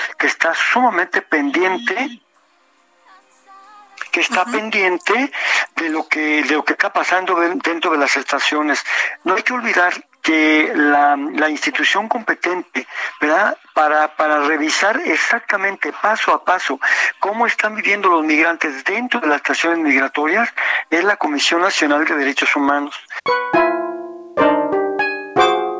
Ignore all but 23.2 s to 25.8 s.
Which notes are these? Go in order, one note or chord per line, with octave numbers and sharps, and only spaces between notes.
B4 C#6
E4 F4 G#5
D4 D#4 A#4 C5 D5
G4
G#5
F4 F#4 G#4 C5 D6